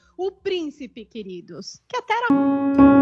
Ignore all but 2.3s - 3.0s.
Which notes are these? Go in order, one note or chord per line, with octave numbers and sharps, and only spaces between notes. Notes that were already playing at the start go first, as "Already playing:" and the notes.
Already playing: C#4
C#4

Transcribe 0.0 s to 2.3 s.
o príncipe, queridos, que até era